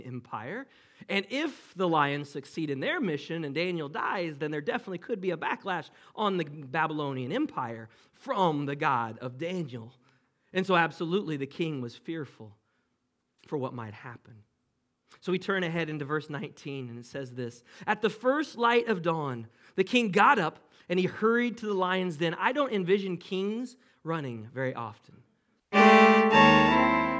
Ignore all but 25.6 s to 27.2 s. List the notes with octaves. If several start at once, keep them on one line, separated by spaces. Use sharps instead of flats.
G#3 A3 G4 D5
D#2 D#3 G#3 C#5 A5 A#5
C4 E4